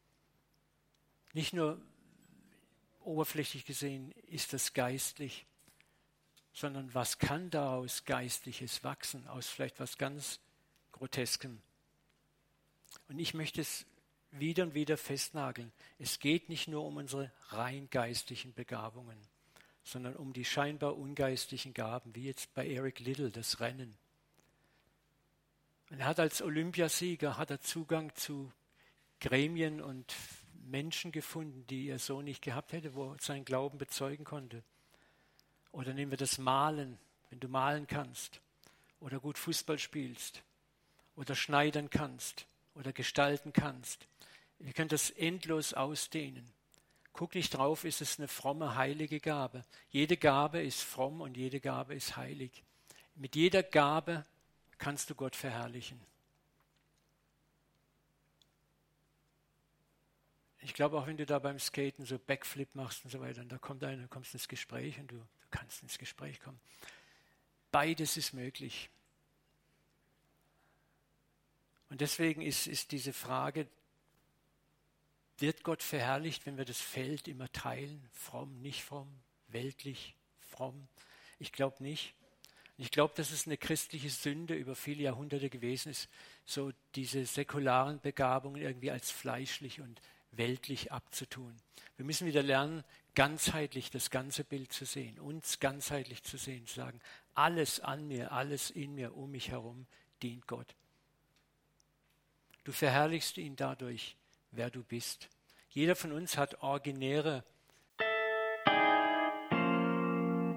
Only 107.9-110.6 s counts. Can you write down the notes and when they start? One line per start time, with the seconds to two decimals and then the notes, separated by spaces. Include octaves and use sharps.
108.00 A4 E5
108.67 D#4 E4 G#4 D5 G5
109.52 F3 A#3 C#4 C5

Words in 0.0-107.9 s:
Nicht nur oberflächlich gesehen ist das geistlich, sondern was kann daraus Geistliches wachsen, aus vielleicht was ganz Groteskem. Und ich möchte es wieder und wieder festnageln. Es geht nicht nur um unsere rein geistlichen Begabungen, sondern um die scheinbar ungeistlichen Gaben, wie jetzt bei Eric Little das Rennen. Und er hat als Olympiasieger hat er Zugang zu Gremien und Menschen gefunden, die er so nicht gehabt hätte, wo er seinen Glauben bezeugen konnte. Oder nehmen wir das Malen, wenn du malen kannst oder gut Fußball spielst oder schneidern kannst oder gestalten kannst. Wir können das endlos ausdehnen. Guck nicht drauf, ist es eine fromme, heilige Gabe. Jede Gabe ist fromm und jede Gabe ist heilig. Mit jeder Gabe kannst du Gott verherrlichen. Ich glaube, auch wenn du da beim Skaten so Backflip machst und so weiter, und da kommt einer, du kommst ins Gespräch und du kannst ins Gespräch kommen. Beides ist möglich. Und deswegen ist, ist diese Frage, wird Gott verherrlicht, wenn wir das Feld immer teilen? Fromm, nicht fromm, weltlich, fromm? Ich glaube nicht. Ich glaube, dass es eine christliche Sünde über viele Jahrhunderte gewesen ist, so diese säkularen Begabungen irgendwie als fleischlich und weltlich abzutun. Wir müssen wieder lernen, ganzheitlich das ganze Bild zu sehen, uns ganzheitlich zu sehen, zu sagen, alles an mir, alles in mir, um mich herum dient Gott. Du verherrlichst ihn dadurch, wer du bist. Jeder von uns hat originäre